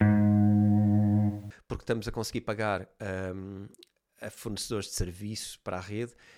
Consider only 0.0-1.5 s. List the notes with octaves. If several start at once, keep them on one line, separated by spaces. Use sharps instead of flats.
G#2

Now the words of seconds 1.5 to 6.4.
porque estamos a conseguir pagar um, a fornecedores de serviço para a rede